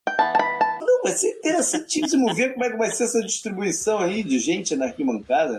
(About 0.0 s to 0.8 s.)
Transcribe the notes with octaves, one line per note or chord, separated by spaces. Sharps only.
G5
E3 B3 A5
A5
B5
A5